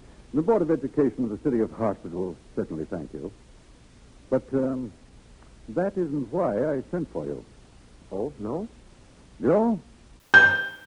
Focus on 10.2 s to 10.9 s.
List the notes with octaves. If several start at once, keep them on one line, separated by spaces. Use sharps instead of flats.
G6